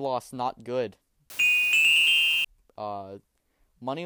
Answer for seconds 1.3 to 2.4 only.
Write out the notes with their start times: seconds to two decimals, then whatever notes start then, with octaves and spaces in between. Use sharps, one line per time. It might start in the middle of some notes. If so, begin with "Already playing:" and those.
1.39 D#7 F7
1.73 E7 F#7
1.85 F7
1.96 F#7
2.07 F7 G7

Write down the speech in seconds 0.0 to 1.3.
loss not good.